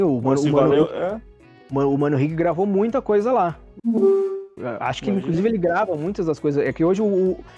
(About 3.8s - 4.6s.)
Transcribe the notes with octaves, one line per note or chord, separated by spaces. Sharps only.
A#3
A3
G4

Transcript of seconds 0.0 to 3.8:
O Mano, o Mano, valeu, é? o Mano Rick gravou muita coisa lá.